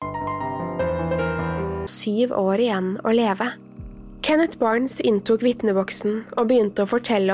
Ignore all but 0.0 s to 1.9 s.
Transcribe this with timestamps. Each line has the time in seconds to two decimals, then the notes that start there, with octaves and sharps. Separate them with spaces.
0.02 G1 C6
0.14 A#5
0.21 G1
0.27 C6
0.40 C3 A#5
0.60 F3
0.79 E2 C5
0.99 E3
1.11 C5
1.19 E3 A#4
1.39 E2
1.58 G3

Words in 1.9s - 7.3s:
syv år igjen å leve. Kenneth Barnes inntok vitneboksen og begynte å fortelle